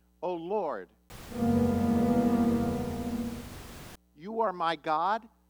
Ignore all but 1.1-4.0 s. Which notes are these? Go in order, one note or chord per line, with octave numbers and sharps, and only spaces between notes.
F#1 E2 G3 G#3 A#3 B3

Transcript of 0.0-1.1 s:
O Lord,